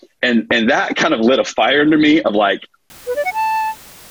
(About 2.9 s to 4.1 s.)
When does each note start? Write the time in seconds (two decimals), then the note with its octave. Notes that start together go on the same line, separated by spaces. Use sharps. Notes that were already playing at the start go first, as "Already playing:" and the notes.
3.07 B4
3.16 D5
3.25 F#5
3.34 A5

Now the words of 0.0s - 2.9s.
And and that kind of lit a fire under me of like